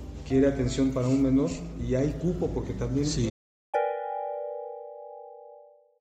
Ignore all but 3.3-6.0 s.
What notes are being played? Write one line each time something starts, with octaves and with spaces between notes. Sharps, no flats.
A#4 B4 D5 G5 G#5